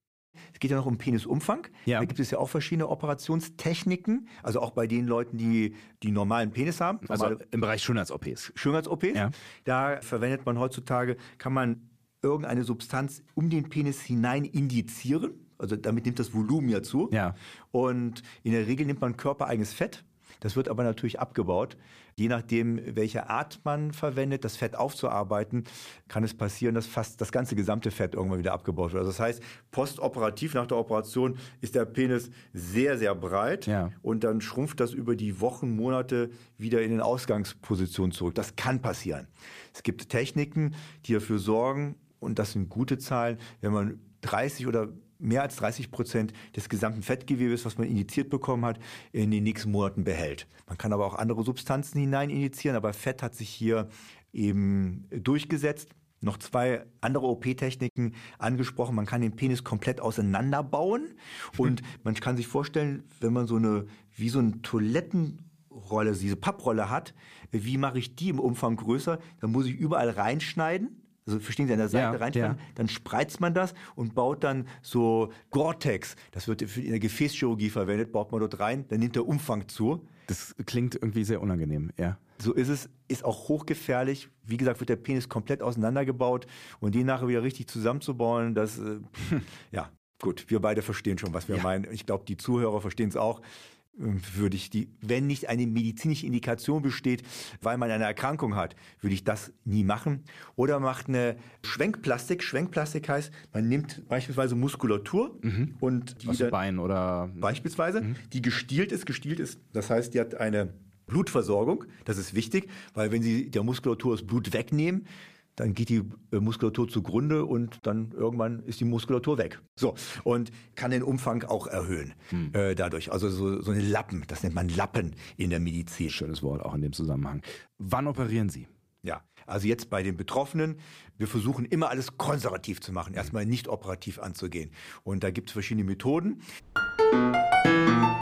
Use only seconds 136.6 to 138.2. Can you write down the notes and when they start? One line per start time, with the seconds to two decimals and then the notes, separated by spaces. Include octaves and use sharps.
136.76 F6
136.99 A4
137.12 B2
137.34 F5
137.52 F#5
137.65 E3
137.87 A#2
138.03 A5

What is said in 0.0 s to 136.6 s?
Es geht ja noch um Penisumfang. Ja. Da gibt es ja auch verschiedene Operationstechniken. Also auch bei den Leuten, die die normalen Penis haben. Also im Bereich Schönheits-OPs. Schönheits-OPs. Ja. Da verwendet man heutzutage, kann man irgendeine Substanz um den Penis hinein injizieren. Also damit nimmt das Volumen ja zu. Ja. Und in der Regel nimmt man körpereigenes Fett. Das wird aber natürlich abgebaut. Je nachdem, welche Art man verwendet, das Fett aufzuarbeiten, kann es passieren, dass fast das ganze gesamte Fett irgendwann wieder abgebaut wird. Also das heißt, postoperativ nach der Operation ist der Penis sehr, sehr breit Ja. und dann schrumpft das über die Wochen, Monate wieder in den Ausgangsposition zurück. Das kann passieren. Es gibt Techniken, die dafür sorgen, und das sind gute Zahlen, wenn man 30 oder mehr als 30 Prozent des gesamten Fettgewebes, was man injiziert bekommen hat, in den nächsten Monaten behält. Man kann aber auch andere Substanzen hinein injizieren, aber Fett hat sich hier eben durchgesetzt. Noch zwei andere OP-Techniken angesprochen. Man kann den Penis komplett auseinanderbauen und man kann sich vorstellen, wenn man so eine, wie so ein Toilettenrolle, diese Papprolle hat, wie mache ich die im Umfang größer? Dann muss ich überall reinschneiden. Also verstehen Sie, an der Seite Ja, reinschneiden, ja. dann spreizt man das und baut dann so Gore-Tex. Das wird in der Gefäßchirurgie verwendet, baut man dort rein, dann nimmt der Umfang zu. Das klingt irgendwie sehr unangenehm, ja. So ist es, ist auch hochgefährlich. Wie gesagt, wird der Penis komplett auseinandergebaut und den nachher wieder richtig zusammenzubauen, das, äh, ja, gut, wir beide verstehen schon, was wir Ja. meinen. Ich glaube, die Zuhörer verstehen es auch. Würde ich die, wenn nicht eine medizinische Indikation besteht, weil man eine Erkrankung hat, würde ich das nie machen. Oder macht eine Schwenkplastik. Schwenkplastik heißt, man nimmt beispielsweise Muskulatur mhm. und die Aus Bein oder beispielsweise, mhm. die gestielt ist, gestielt ist. Das heißt, die hat eine Blutversorgung. Das ist wichtig, weil wenn Sie der Muskulatur das Blut wegnehmen, dann geht die äh, Muskulatur zugrunde und dann irgendwann ist die Muskulatur weg. So und kann den Umfang auch erhöhen hm. äh, dadurch. Also so, so eine Lappen, das nennt man Lappen in der Medizin. Schönes Wort auch in dem Zusammenhang. Wann operieren Sie? Ja, also jetzt bei den Betroffenen, wir versuchen immer alles konservativ zu machen, erstmal nicht operativ anzugehen. Und da gibt es verschiedene Methoden.